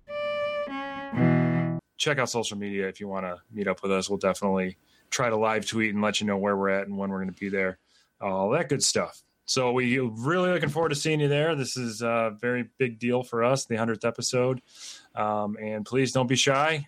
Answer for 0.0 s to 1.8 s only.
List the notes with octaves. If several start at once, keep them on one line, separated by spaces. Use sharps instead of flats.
D5
C#4
B2 E3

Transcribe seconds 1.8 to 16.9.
check out social media if you want to meet up with us. We'll definitely try to live tweet and let you know where we're at and when we're going to be there. All that good stuff. So we really looking forward to seeing you there. This is a very big deal for us, the hundredth episode. Um, and please don't be shy.